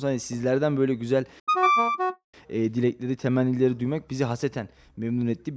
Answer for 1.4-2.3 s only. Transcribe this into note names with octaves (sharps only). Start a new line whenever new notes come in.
D#6
F#4
D6
A#3
F#4